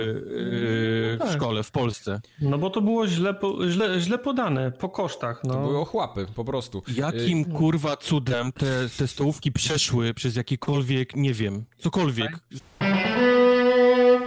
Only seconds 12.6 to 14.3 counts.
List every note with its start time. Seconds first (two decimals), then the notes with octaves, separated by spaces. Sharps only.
12.82 G3
12.94 F#3
13.05 A3
13.16 B3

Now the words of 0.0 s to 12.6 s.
Yy, w tak. szkole w Polsce. No bo to było źle, po, źle, źle podane, po kosztach. No. To były ochłapy, po prostu. Jakim yy. kurwa cudem te, te stołówki przeszły przez jakikolwiek, nie wiem, cokolwiek, tak?